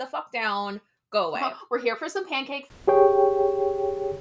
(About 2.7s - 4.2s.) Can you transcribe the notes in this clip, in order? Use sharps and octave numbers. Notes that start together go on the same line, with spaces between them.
G4 G#4 C#5 G5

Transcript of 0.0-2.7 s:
the fuck down, go away." We're here for some pancakes